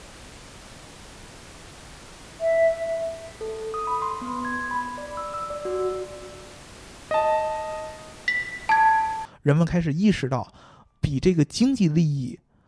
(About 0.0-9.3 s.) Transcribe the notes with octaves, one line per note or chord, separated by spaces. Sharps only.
E5
A4
D#6
B5
C6
B3
G#6
B5
D5
E6
E6
D5
F#4
D#5 A5
B6
A5 G#6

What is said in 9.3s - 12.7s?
人们开始意识到，比这个经济利益